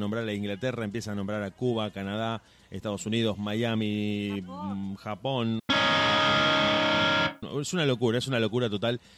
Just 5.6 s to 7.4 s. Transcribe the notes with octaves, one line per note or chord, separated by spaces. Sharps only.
C#4 D#4